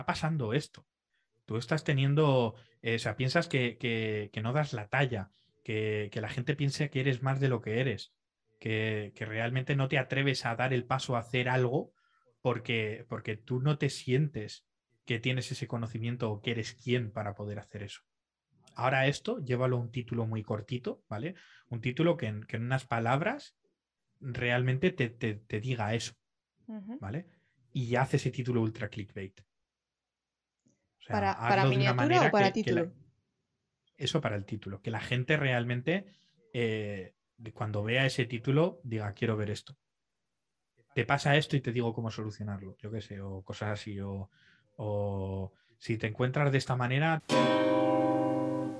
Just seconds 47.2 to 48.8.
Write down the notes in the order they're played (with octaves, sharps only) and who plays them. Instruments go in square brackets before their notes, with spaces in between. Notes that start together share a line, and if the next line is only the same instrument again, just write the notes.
[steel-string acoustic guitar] A2 C3 E3 C4 D4 D#4